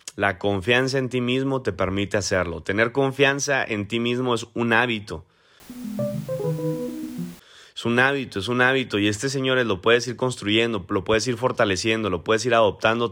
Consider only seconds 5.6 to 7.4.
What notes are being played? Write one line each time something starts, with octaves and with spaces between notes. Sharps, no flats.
B3
G#3
C3 D5
D#3
C3 C5
G#4
D#3 B4
D#4 B4
B3
D#4
B3
F3